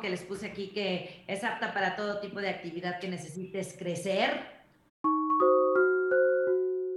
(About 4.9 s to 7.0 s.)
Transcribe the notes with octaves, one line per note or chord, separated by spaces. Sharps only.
D#4 C#6
C#6
F#4 C5 D#6
F#4 F6
C5 F#6
F#4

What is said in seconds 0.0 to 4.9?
Que les puse aquí que es apta para todo tipo de actividad que necesites crecer,